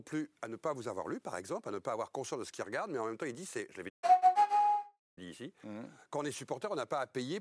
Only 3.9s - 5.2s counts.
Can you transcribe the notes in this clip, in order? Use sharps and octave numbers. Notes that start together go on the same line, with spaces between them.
F5
F#5
F#5
G#5
G#5